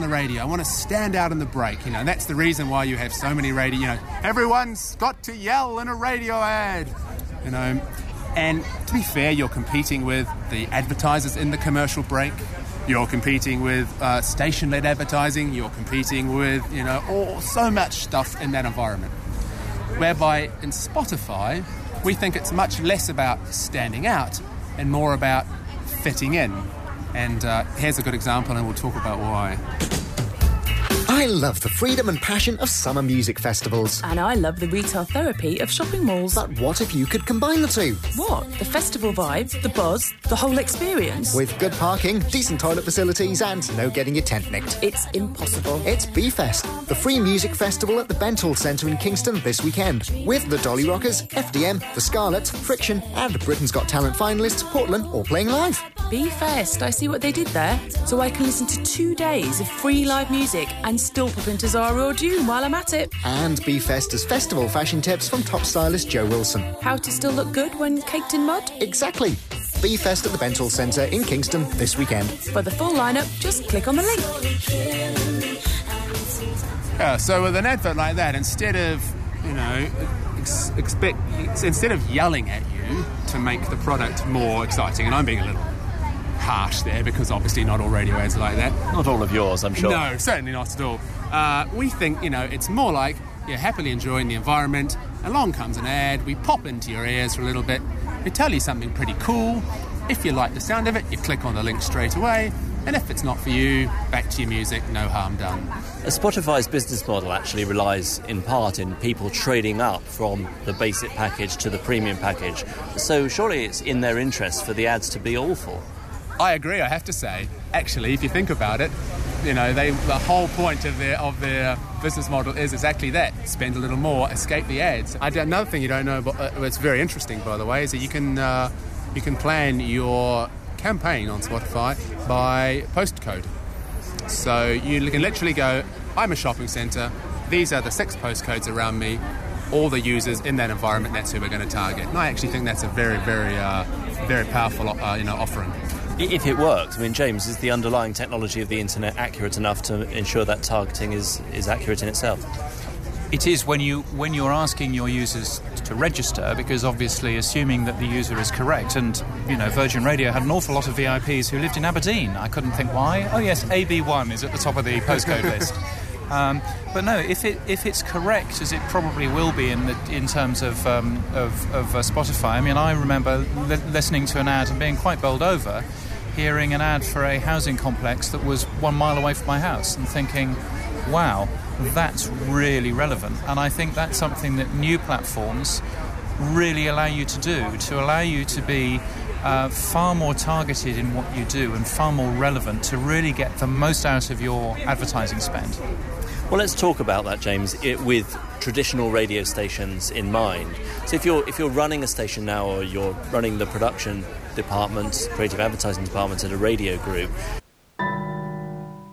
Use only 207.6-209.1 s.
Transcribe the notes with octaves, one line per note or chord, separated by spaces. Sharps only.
G#1 C3 G3 E5 B5 A6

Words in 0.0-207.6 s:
the radio, I want to stand out on the break, you know, and that's the reason why you have so many radio, you know, everyone's got to yell in a radio ad, you know. And to be fair, you're competing with the advertisers in the commercial break. You're competing with uh, station-led advertising. You're competing with, you know, all so much stuff in that environment. Whereby in Spotify, we think it's much less about standing out and more about fitting in. And uh, here's a good example, and we'll talk about why. I love the freedom and passion of summer music festivals. And I love the retail therapy of shopping malls. But what if you could combine the two? What? The festival vibes, the buzz, the whole experience? With good parking, decent toilet facilities, and no getting your tent nicked. It's impossible. It's B-Fest, the free music festival at the Bentall Centre in Kingston this weekend. With the Dolly Rockers, FDM, the Scarlets, Friction, and Britain's Got Talent finalists, Portland, all playing live. B-Fest, I see what they did there. So I can listen to two days of free live music and still pop into Zara or June while I'm at it. And B-Fest as festival fashion tips from top stylist Joe Wilson. How to still look good when caked in mud? Exactly. B-Fest at the Bentall Centre in Kingston this weekend. For the full lineup, just click on the link. Yeah, so with an advert like that, instead of, you know, ex- expect instead of yelling at you to make the product more exciting, and I'm being a little harsh there because obviously not all radio ads are like that. Not all of yours, I'm sure. No, certainly not at all. Uh, we think, you know, it's more like you're happily enjoying the environment. Along comes an ad, we pop into your ears for a little bit, we tell you something pretty cool. If you like the sound of it, you click on the link straight away. And if it's not for you, back to your music, no harm done. Spotify's business model actually relies in part in people trading up from the basic package to the premium package. So surely it's in their interest for the ads to be awful. I agree. I have to say, actually, if you think about it, you know, they the whole point of their of their business model is exactly that: spend a little more, escape the ads. I, another thing you don't know, but uh, it's very interesting, by the way, is that you can uh, you can plan your campaign on Spotify by postcode. So you can literally go, I'm a shopping centre. These are the six postcodes around me. All the users in that environment. That's who we're going to target. And I actually think that's a very, very, uh, very powerful, uh, you know, offering. If it works, I mean, James, is the underlying technology of the internet accurate enough to ensure that targeting is, is accurate in itself? It is when you when you're asking your users to register, because obviously assuming that the user is correct, and you know Virgin Radio had an awful lot of VIPs who lived in Aberdeen. I couldn't think why. Oh yes, AB1 is at the top of the postcode list. Um, but no, if it if it's correct, as it probably will be in the, in terms of um, of, of uh, Spotify. I mean, I remember li- listening to an ad and being quite bowled over, hearing an ad for a housing complex that was one mile away from my house, and thinking, "Wow, that's really relevant." And I think that's something that new platforms really allow you to do to allow you to be uh, far more targeted in what you do and far more relevant to really get the most out of your advertising spend. Well, let's talk about that, James, it, with traditional radio stations in mind. So, if you're if you're running a station now, or you're running the production department, creative advertising department at a radio group,